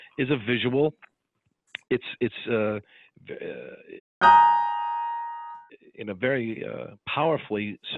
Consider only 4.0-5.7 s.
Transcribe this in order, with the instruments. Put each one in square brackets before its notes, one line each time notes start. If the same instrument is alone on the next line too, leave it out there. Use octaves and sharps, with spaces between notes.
[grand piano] G#5 A#5 D#6 F#6 G6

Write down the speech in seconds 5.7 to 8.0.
in a very uh, powerfully